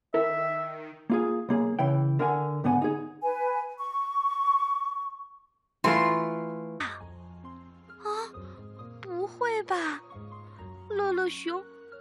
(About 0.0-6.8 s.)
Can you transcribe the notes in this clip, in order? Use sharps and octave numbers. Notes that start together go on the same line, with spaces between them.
D#3 E4 A4 A#4 E5
A#3 F4 G#4
B1 A#3 G#4
C#3 E3 G5
D3 A#4 F#5 G#5
G#2 D3 B3 F#5 G#5
D#4 G#4
B4 G#5
C#6
E3 A3 F4 C6